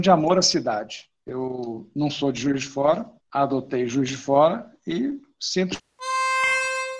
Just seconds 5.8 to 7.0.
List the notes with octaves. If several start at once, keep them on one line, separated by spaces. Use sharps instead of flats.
C5
C6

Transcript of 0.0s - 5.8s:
de amor à cidade. Eu não sou de Juiz de Fora, adotei Juiz de Fora e sinto